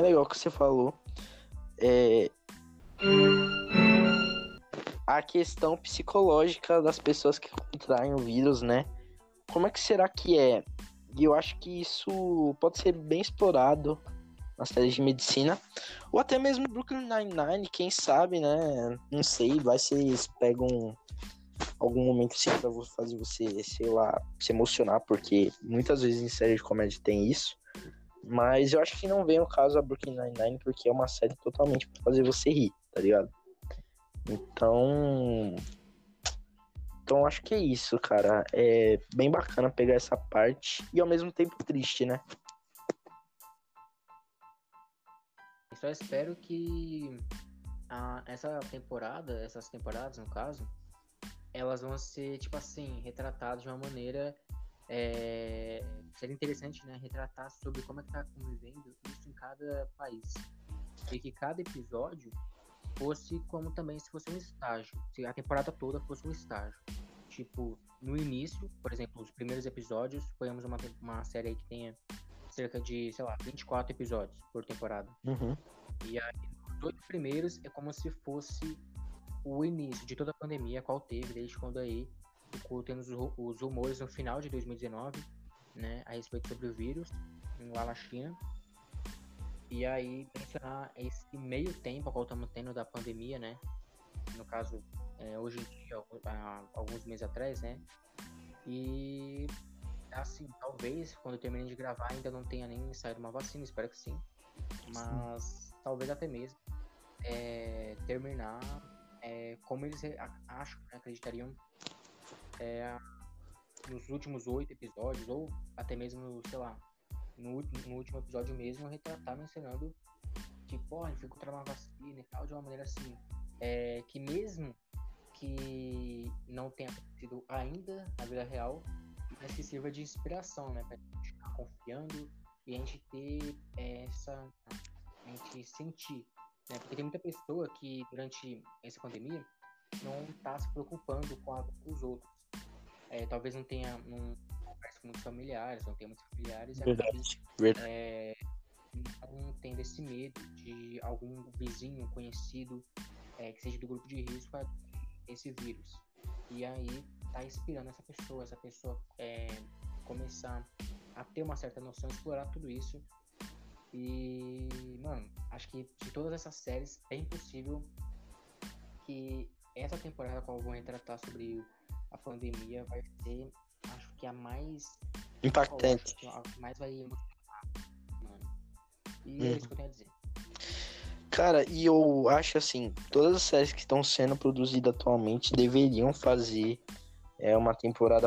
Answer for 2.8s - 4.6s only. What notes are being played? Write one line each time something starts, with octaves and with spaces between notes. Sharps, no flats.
D3 G3 F6
C3 D#3 F#3 A3 E6
F6